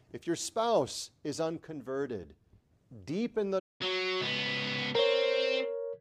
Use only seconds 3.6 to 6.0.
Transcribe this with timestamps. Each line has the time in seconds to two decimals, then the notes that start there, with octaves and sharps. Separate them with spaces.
3.82 F#3
4.20 C#2 B3
4.95 C4 A#4 C#5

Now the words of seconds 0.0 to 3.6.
if your spouse is unconverted, deep in the